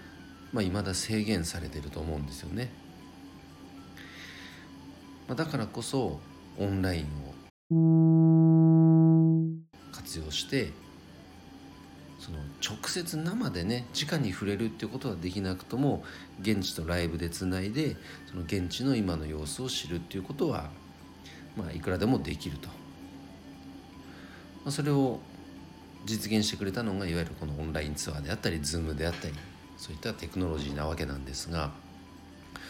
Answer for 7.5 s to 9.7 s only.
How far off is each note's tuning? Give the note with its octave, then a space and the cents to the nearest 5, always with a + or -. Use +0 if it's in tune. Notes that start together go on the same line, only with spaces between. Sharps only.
E3 -30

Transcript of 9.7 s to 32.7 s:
活用してその直接生でね直に触れるっていうことはできなくとも現地とライブでつないでその現地の今の様子を知るっていうことは、まあ、いくらでもできると、まあ、それを 実現してくれたのがいわゆるこのオンラインツアーであったり Zoom であったり そういったテクノロジーなわけなんですが